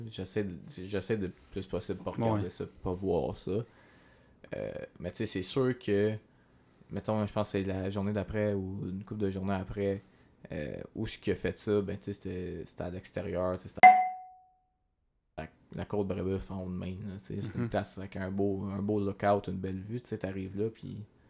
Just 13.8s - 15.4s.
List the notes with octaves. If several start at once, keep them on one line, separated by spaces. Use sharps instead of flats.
F#5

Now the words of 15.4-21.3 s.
à la côte Brébeuf en haut de Maine. C'était Mhm. une place avec un beau, un beau lookout, une belle vue. Tu sais, t'arrives là, puis